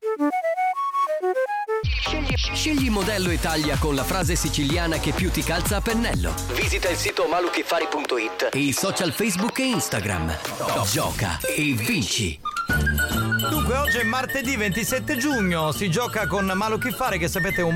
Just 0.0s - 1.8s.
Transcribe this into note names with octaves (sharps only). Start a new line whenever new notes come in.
A4
D4
F#5
E5
F#5
C#6
C#6
D#5
F#4
C5
G#5
A4